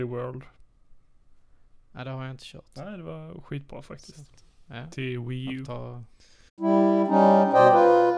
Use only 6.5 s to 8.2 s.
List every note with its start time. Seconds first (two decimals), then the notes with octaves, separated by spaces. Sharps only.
6.60 G3 E4
7.08 G3 C#4 D#4
7.53 B2 C5 D5 D#5 G5
7.73 F4 B4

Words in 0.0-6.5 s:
World. Ja, det har jag inte kört. Nej, det var skitbra faktiskt. ja. Till Wii U. Ta,